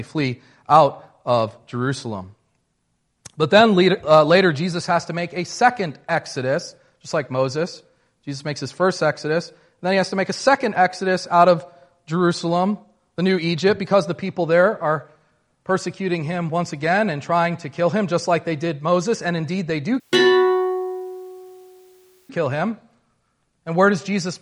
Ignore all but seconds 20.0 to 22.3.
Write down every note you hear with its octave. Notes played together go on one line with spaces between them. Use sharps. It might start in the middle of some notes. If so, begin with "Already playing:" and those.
F#4 A5 B5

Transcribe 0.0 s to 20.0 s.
flee out of Jerusalem. But then later, uh, later, Jesus has to make a second exodus, just like Moses. Jesus makes his first exodus. Then he has to make a second exodus out of Jerusalem, the new Egypt, because the people there are persecuting him once again and trying to kill him, just like they did Moses, and indeed they do